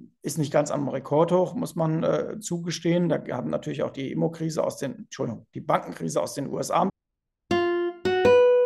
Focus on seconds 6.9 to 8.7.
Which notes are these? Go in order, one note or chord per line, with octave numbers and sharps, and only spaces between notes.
F4
F#4
B4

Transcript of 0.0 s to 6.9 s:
ist nicht ganz am Rekordhoch, muss man äh, zugestehen. Da haben natürlich auch die Immo-Krise aus den, Entschuldigung, die Bankenkrise aus den USA ein